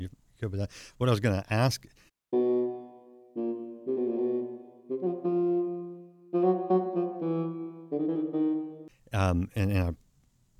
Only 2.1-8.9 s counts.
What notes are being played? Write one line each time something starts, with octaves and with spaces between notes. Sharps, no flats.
B2
A#2
C3
B2
A#2
B2
C3
F#3
F3
F3
F3
F#3
F#3
F3
E3
D3
D#3
E3
D#3
D#3